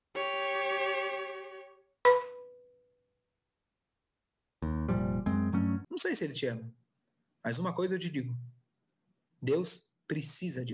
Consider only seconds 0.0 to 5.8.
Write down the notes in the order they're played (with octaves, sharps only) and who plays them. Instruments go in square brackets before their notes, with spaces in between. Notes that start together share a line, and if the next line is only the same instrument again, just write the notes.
[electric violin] G4 C#5
[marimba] B4 B5
[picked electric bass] D#2
F1 A#2 F3 G3
F#2 G#3 C4
G2 F#3 A3 C#4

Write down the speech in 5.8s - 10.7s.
Não sei se ele te ama. Mas uma coisa eu te digo: Deus precisa de